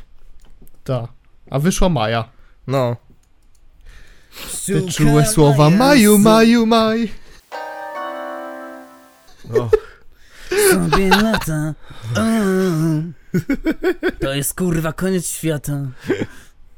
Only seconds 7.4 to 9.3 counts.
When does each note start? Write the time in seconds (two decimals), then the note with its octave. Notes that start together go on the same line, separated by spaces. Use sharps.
7.52 B3 C#4 D#4 D5 G5
7.95 C4 E4 F#5 C#6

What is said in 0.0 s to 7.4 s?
Ta. A wyszła Maja. No. Te czułe słowa Maju, Maju, Maj.